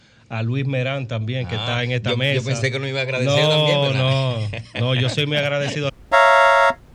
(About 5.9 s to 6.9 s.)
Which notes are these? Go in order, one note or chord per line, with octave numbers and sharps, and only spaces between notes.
C#5 E5 F5 A#5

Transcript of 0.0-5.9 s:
A Luis Merán también, que está ah, en esta mesa. Yo pensé que no iba a agradecer no, también. No, no, yo soy muy agradecido.